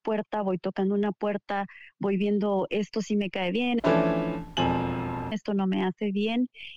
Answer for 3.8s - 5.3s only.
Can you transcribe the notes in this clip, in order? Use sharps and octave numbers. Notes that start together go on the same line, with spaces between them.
E3 F3 A3 C#4 D4 E4
E1 F2 F3 G#5 F#7